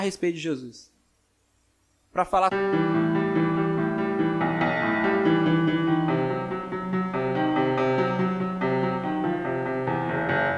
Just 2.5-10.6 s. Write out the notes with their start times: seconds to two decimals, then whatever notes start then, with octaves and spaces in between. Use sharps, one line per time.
2.51 G3
2.73 E3
2.94 A2
3.15 G3
3.35 E3
3.57 G3
3.77 A2
3.98 G3
4.19 E3
4.41 B1
4.61 B1
4.82 A2
5.04 G3
5.25 E3
5.46 E3
5.67 E3
5.87 D#3
6.08 C3
6.30 F#3
6.51 F#3
6.72 F#3
6.93 F#3
7.14 C3
7.35 D#3
7.56 C3
7.78 C3
7.98 F#3
8.19 F#3
8.40 F#3
8.61 C3
8.83 F#3
9.03 D#3
9.24 F3
9.45 C3
9.66 C3
9.87 E2
10.09 F#1
10.29 F#1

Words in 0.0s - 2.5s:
respeito de Jesus? Para falar